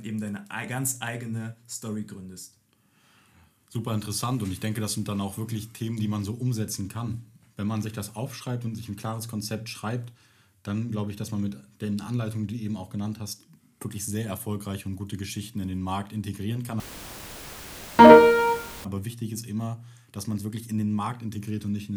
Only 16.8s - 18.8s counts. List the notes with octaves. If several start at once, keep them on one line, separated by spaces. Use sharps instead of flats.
A#3
D#4
A#4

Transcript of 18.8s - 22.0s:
Aber wichtig ist immer, dass man es wirklich in den Markt integriert und nicht in